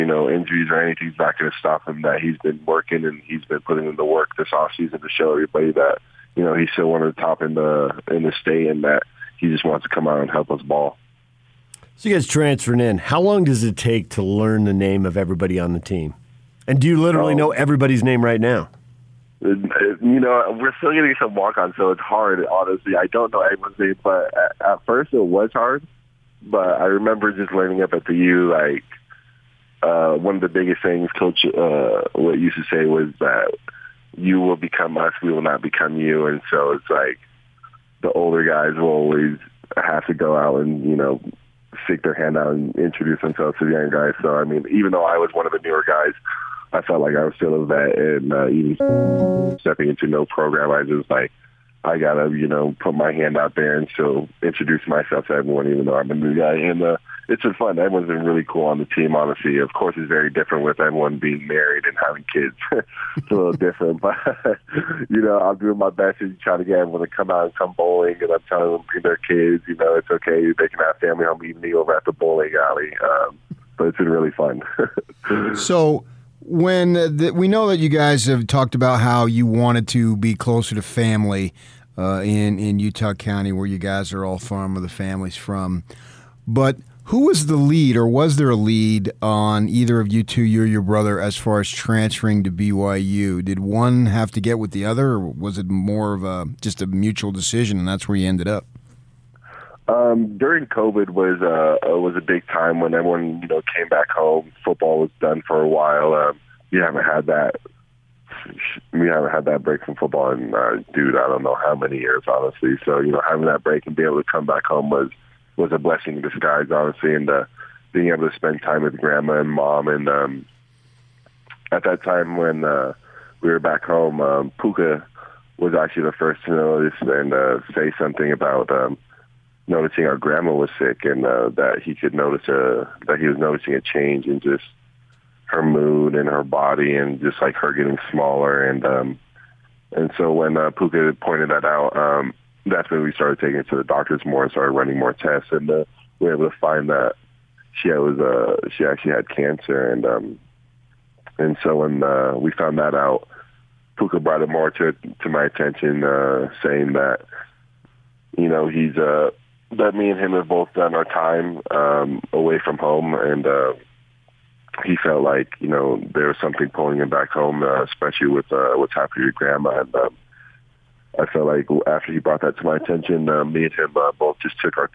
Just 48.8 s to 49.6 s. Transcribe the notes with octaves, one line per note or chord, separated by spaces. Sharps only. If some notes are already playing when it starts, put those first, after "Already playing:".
Already playing: C#4
B2
F#3
F#3
C3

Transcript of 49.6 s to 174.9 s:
stepping into no program, I was just like, I gotta, you know, put my hand out there and still introduce myself to everyone, even though I'm a new guy. And uh, it's been fun. Everyone's been really cool on the team, honestly. Of course, it's very different with everyone being married and having kids. it's a little different, but you know, I'm doing my best to try to get everyone to come out and come bowling, and I'm telling them bring their kids. You know, it's okay. They can have family home evening over at the bowling alley. Um, but it's been really fun. So when the, we know that you guys have talked about how you wanted to be closer to family uh, in in Utah County, where you guys are all from, or the families from, but. Who was the lead, or was there a lead on either of you two, you or your brother, as far as transferring to BYU? Did one have to get with the other, or was it more of a just a mutual decision, and that's where you ended up? Um, during COVID was uh, uh, was a big time when everyone you know came back home. Football was done for a while. Um, you haven't had that. We haven't had that break from football in, uh, dude, I don't know how many years, honestly. So you know, having that break and being able to come back home was was a blessing in disguise, honestly, and uh, being able to spend time with grandma and mom. And um, at that time when uh, we were back home, um, Puka was actually the first to notice and uh, say something about. Um, noticing our grandma was sick and uh, that he could notice a that he was noticing a change in just her mood and her body and just like her getting smaller and um and so when uh, Puka pointed that out um that's when we started taking it to the doctors more and started running more tests and uh, we were able to find that she was uh she actually had cancer and um and so when uh, we found that out Puka brought it more to to my attention uh saying that you know, he's uh, that me and him have both done our time um, away from home, and uh, he felt like you know there was something pulling him back home, uh, especially with uh, what's happening with grandma. And um, I felt like after he brought that to my attention, uh, me and him uh, both just took our